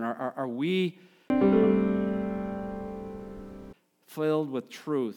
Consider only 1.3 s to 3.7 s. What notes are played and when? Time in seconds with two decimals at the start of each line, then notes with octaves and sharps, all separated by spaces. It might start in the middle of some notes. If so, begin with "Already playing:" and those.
Already playing: C4 D4
1.41 G3
1.53 A3
1.63 G3